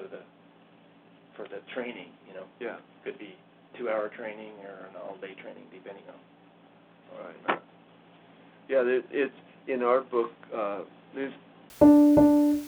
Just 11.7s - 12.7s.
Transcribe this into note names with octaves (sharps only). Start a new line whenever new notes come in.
D4
D4